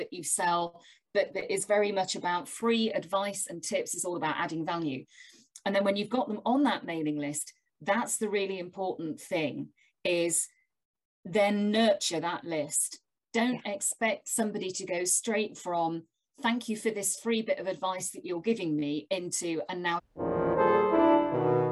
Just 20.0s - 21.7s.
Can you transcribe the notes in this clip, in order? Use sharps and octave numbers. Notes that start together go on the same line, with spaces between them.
A1 E2 A#2 D#3 F3 C#4
A#2 G3 G#4 A4 C5
G#1 D4 E4
B2 D#3